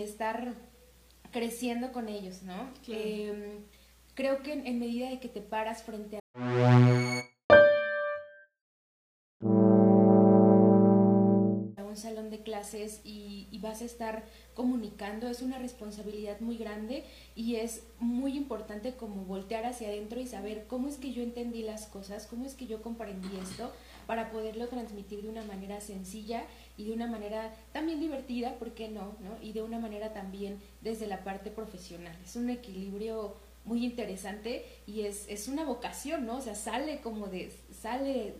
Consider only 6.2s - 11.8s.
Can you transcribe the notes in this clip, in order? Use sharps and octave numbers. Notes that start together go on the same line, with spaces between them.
B2
C#7
D5 G6
A2 G3